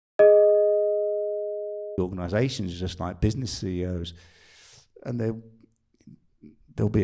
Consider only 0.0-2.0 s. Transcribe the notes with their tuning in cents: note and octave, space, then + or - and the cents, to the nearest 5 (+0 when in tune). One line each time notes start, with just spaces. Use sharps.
G#4 +0 D#5 +0